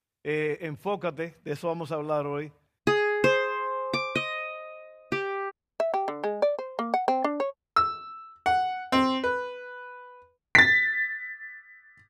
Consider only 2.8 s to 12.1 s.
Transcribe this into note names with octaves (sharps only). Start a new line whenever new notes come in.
G#4
C5
D6
D#5
G4
E5
G4
D3
G#3
D5
C5
A#3
F#5
C4
D4
C#5
E6
F#5
C4
B4
A6 B6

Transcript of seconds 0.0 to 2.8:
eh, enfócate, de eso vamos a hablar hoy.